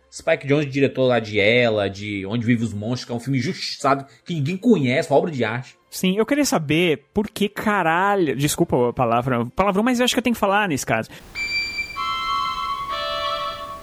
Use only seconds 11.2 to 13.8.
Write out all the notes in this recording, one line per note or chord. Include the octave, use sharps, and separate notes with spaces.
D7
C6 C#6 E6
D5 E5